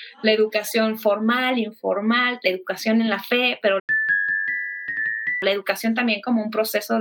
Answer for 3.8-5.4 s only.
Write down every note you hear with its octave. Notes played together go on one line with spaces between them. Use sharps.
A6
G#6
A6
B6
A#6
A6
A#6
B6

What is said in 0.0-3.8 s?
la educación formal, informal, la educación en la fe, pero